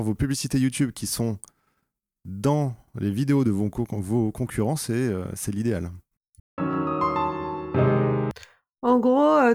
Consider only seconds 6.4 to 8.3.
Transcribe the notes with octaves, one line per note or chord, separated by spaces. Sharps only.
D#3 F#3 C#4 E6
E6
D#6
C6
A5
C3 D#3 G#3 D#4